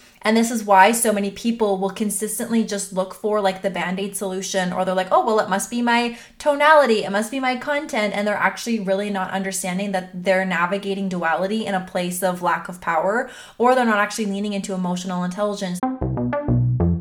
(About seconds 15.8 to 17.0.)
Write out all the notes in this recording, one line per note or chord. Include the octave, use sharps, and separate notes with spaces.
C4
C2
B2
D4
B1
F2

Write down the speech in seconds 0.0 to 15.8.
And this is why so many people will consistently just look for like the band aid solution, or they're like, oh, well, it must be my tonality, it must be my content. And they're actually really not understanding that they're navigating duality in a place of lack of power, or they're not actually leaning into emotional intelligence.